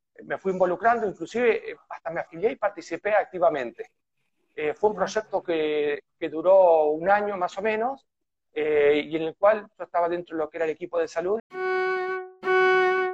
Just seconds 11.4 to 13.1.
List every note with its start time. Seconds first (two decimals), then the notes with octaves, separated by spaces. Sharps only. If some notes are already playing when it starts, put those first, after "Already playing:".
11.55 F#4
12.45 F#4